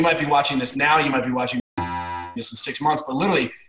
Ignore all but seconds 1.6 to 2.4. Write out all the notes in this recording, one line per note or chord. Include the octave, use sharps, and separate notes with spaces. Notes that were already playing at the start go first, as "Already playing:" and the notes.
F2